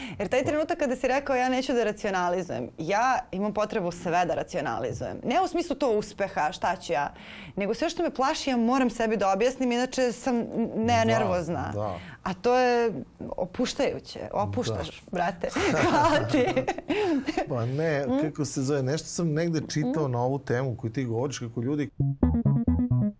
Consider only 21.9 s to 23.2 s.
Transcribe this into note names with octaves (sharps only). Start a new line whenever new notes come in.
C#3
D#2 B3
A#3
C#3 G#3
A#3
E2 B3
B3
B2
G#3